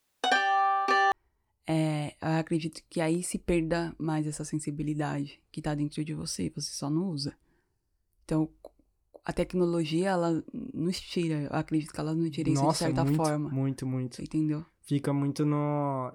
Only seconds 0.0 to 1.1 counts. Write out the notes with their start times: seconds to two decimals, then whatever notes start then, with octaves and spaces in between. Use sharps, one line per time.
0.24 F#5
0.31 G4 D5 G5
0.88 G4 D5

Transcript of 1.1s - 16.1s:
É, eu acredito que aí se perda mais essa sensibilidade que tá dentro de você, você só não usa. Então, a tecnologia, ela nos tira, eu acredito que ela nos tira isso de Nossa, certa muito, forma. muito, muito. Entendeu? fica muito no.